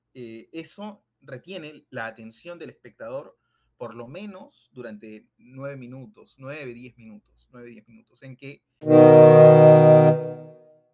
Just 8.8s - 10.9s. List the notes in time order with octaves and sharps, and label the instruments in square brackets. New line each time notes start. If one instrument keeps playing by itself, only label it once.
[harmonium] B2 D#3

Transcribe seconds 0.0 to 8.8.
eh, eso retiene la atención del espectador por lo menos durante nueve minutos, nueve, diez minutos, nueve, diez minutos, en que